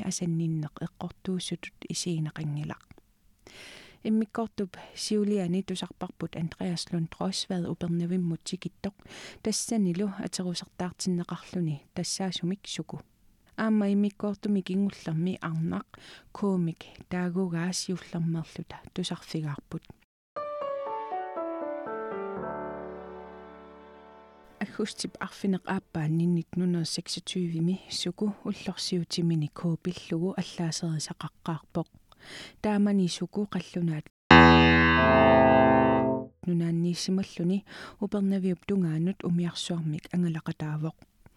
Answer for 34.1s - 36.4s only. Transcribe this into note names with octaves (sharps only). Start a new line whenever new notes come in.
E2
A2 C3